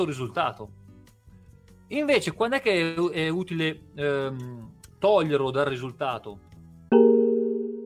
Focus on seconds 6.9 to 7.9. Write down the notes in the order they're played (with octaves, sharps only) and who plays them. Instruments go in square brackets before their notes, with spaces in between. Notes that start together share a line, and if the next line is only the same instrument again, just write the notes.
[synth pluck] A#3 G4 G#4 A#4